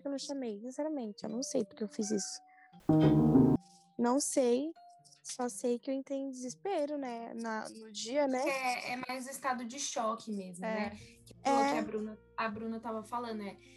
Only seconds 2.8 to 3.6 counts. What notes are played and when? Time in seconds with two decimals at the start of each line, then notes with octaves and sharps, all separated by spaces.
2.89 D#3
3.03 D2
3.19 A#3
3.35 C3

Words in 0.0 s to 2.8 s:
que eu não chamei, sinceramente, eu não sei porque eu fiz isso.